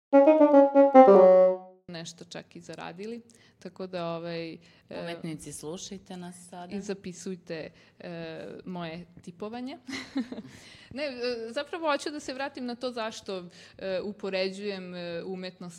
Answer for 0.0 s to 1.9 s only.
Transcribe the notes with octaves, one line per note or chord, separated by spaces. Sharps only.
C#4
D#4
D4
C#4
C#4
C4
G3
F#3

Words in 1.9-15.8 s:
nešto čak i zaradili. Tako da, ovaj, e, Umetnici, slušajte nas sada. i zapisujte e, moje tipovanje. ne, e, zapravo hoću da se vratim na to zašto e, upoređujem e, umetnost